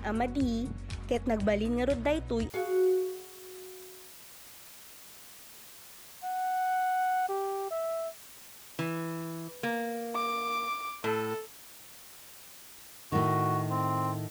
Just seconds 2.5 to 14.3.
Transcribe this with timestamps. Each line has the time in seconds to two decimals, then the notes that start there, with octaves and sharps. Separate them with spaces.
2.54 F#4 G#4 F5
6.23 F#5
7.29 G4
7.71 E5
8.79 E3
9.63 A#3
10.15 D6
11.04 A2 A4
13.12 A2 D#3 F#4
13.71 C4